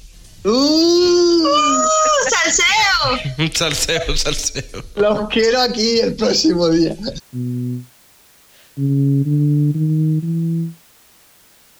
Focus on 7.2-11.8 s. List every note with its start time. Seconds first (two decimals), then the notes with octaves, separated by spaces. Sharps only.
7.34 B2
8.78 C#3
9.26 D3
9.75 D#3
10.23 E3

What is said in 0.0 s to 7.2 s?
¡Uh! ¡Salseo! salseo, salseo. Los quiero aquí el próximo día.